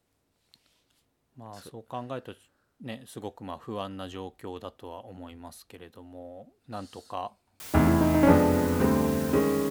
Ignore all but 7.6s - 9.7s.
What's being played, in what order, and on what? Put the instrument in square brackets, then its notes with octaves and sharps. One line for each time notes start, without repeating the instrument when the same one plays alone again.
[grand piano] F1 E2 C3 [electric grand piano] D#4
[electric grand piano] E4
D#4
D#4
C#4
[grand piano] F2 C3 F3 G#3 B3 [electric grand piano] D4
[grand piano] D2 D3 G3 C4
D#3 G#3 C#4